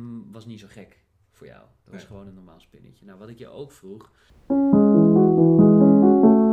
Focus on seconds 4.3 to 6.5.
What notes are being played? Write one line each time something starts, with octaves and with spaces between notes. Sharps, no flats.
C#4
G#3
E3
F#4
E3
G#3
C#4
F#4
A3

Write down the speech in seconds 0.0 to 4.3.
was niet zo gek voor jou. Dat was Nee. gewoon een normaal spinnetje. Nou, wat ik je ook vroeg,